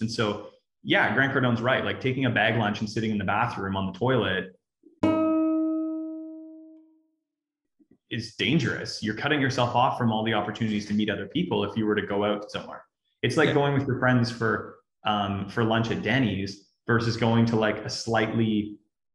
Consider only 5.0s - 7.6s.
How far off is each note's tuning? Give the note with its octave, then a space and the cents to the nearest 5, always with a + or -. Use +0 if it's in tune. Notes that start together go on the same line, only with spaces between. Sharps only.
D#4 +35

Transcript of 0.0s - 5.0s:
And so yeah, Grant Cardone's right. Like taking a bag lunch and sitting in the bathroom on the toilet